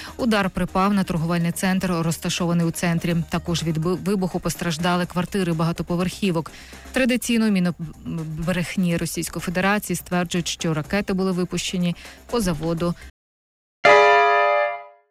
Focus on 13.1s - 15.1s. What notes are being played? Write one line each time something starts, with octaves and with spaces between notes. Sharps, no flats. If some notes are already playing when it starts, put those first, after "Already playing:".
G#4 D5 F5 B5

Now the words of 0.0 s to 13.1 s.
Удар припав на торговельний центр, розташований у центрі. Також від вибуху постраждали квартири багатоповерхівок. Традиційно мінобрехні Російської Федерації стверджують, що ракети були випущені по заводу